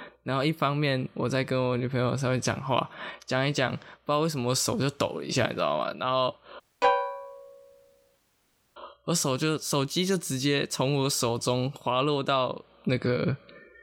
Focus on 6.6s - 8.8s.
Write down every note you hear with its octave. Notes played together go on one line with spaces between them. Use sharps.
B4 C#5 G5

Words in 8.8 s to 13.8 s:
我手就手机就直接从我手中滑落到那个